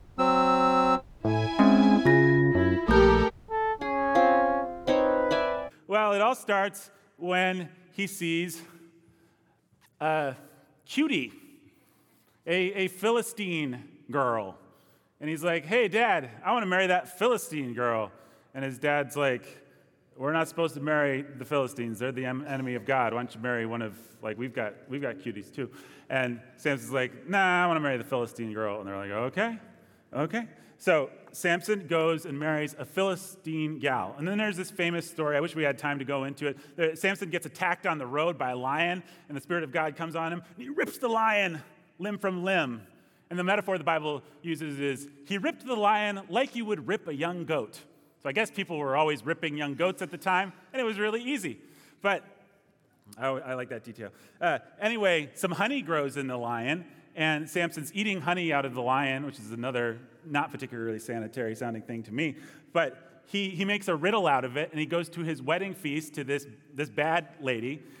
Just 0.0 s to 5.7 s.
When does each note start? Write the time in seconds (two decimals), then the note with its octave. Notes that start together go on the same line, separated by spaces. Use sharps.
0.19 F#3 C4 E6
1.25 A2 E4 G#5
1.59 G#3 C4 C#4
2.05 C#3 F4 A#6
2.55 F#2 E4
2.88 A#1 A3 G4 A4 A#4 G6
3.50 A4
3.81 C#4 G#4
4.15 C4 F4
4.87 C4 D#4 B4 C#5
5.31 D5 E5 G#5